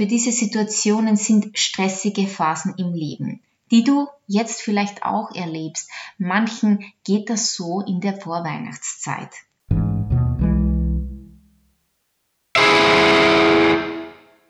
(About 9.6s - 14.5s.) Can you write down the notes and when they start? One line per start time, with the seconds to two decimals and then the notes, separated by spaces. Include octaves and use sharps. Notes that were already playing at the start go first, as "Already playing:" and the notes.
9.71 A1 G#2 E3
10.10 D#2 B2
10.39 C2 E3 G#3
12.56 E4 G#4 C5 E5